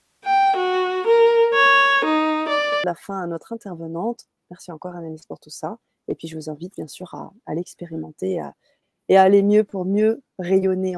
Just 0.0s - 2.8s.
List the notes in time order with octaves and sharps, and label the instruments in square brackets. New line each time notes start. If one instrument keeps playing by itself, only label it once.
[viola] G5
F#4
A#4
C#5
D#4
D5